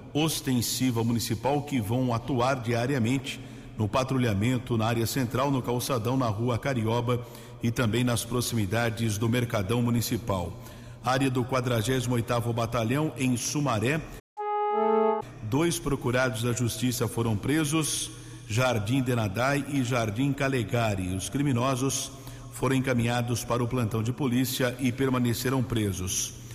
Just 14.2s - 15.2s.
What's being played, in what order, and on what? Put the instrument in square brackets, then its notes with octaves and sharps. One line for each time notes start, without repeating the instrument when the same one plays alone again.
[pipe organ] G#4
[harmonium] A3 A4